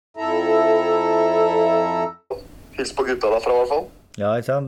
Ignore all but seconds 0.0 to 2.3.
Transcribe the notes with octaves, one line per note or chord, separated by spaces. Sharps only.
F2 E4 A4 E5 A#5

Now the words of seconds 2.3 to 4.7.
hilse på gutta derfra, i hvert fall. Ja, ikke sant.